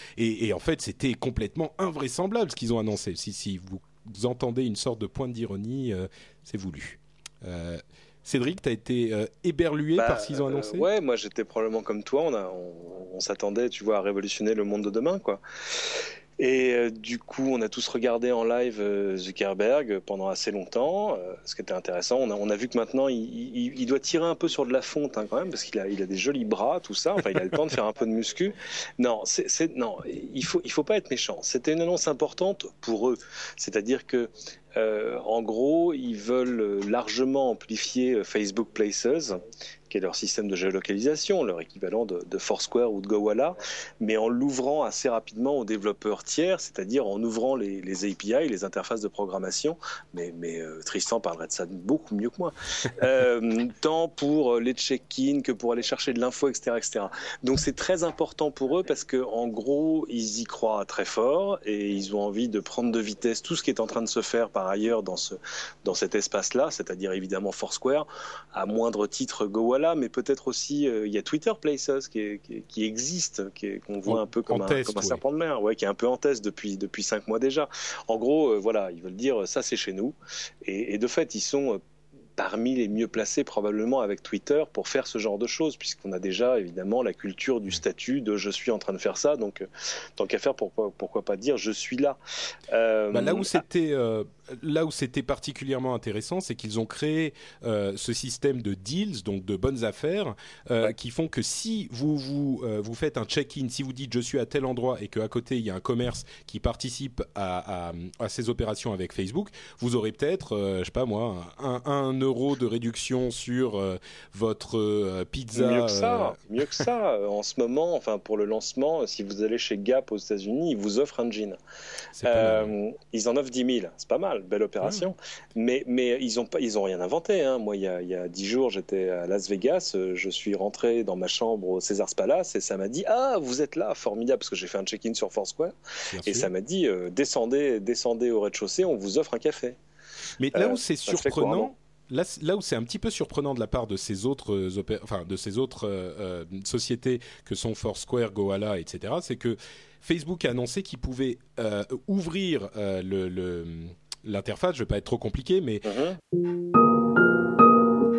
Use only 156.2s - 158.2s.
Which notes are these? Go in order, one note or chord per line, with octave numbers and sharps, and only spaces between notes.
F3
A#3 D#6
F3 F6
A#3 D#6
A#3